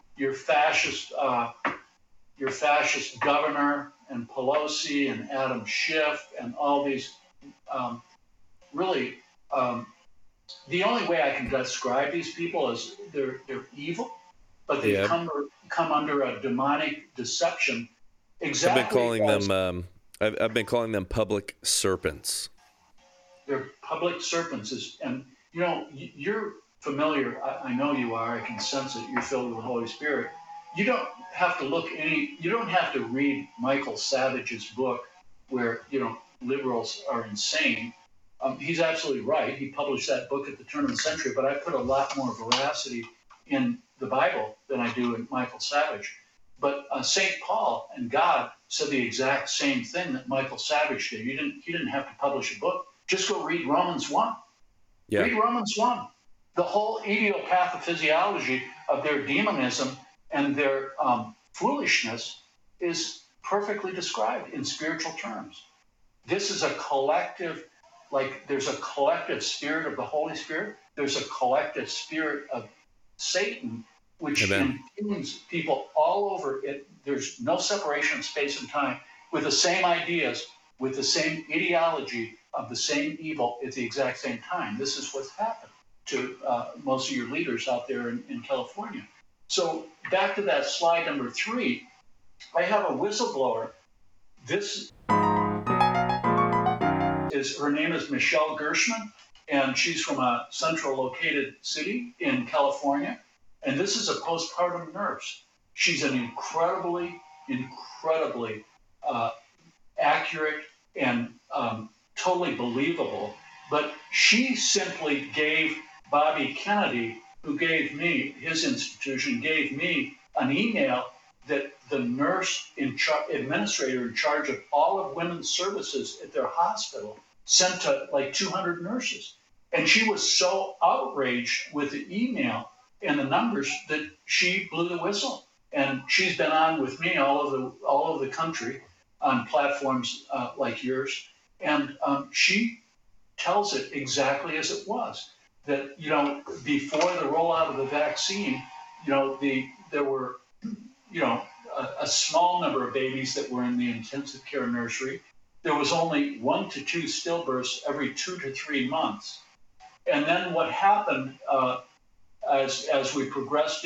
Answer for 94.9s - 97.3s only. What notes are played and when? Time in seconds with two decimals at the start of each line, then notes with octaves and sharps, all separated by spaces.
95.09 G#2 F3 G#3 B5
95.23 A#5
95.37 B5
95.66 B2 D#6
95.70 F#3
95.80 G#5
95.95 F5
96.09 G#5
96.24 A#2 F3 G#3 B5
96.37 C#6
96.53 B5
96.66 F#5
96.81 F#2 D#3 F#3 F5
97.00 F5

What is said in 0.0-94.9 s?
your fascist, uh, your fascist governor, and Pelosi and Adam Schiff and all these um, really um, the only way I can describe these people is they're they're evil, but they yeah. come come under a demonic deception. Exactly. I've been calling them. Um, I've, I've, been calling them public serpents. They're public serpents, is, and you know you're familiar. I, I know you are. I can sense it. You're filled with the Holy Spirit you don't have to look any you don't have to read michael savage's book where you know liberals are insane um, he's absolutely right he published that book at the turn of the century but i put a lot more veracity in the bible than I do in Michael Savage. But uh, St. Paul and God said the exact same thing that Michael Savage did. You didn't, he didn't have to publish a book. Just go read Romans 1. Yeah. Read Romans 1. The whole idiopathophysicology of their demonism and their um, foolishness is perfectly described in spiritual terms. This is a collective, like there's a collective spirit of the Holy Spirit, there's a collective spirit of Satan, which impugns people all over it. There's no separation of space and time with the same ideas, with the same ideology of the same evil at the exact same time. This is what's happened to uh, most of your leaders out there in, in California. So back to that slide number three, I have a whistleblower. This